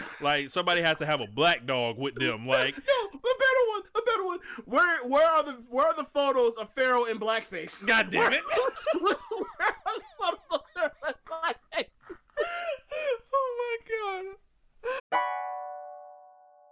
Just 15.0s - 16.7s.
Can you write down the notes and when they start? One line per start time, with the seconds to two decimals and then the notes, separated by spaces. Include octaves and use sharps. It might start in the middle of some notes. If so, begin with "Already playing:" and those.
15.12 D5 F#5 G#5 B5 C#6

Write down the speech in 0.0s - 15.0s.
like somebody has to have a black dog with them. Like, No, a better one, a better one. Where where are the where are the photos of Pharaoh in blackface? God damn it! Where are the photos of Pharaoh in blackface? oh my god!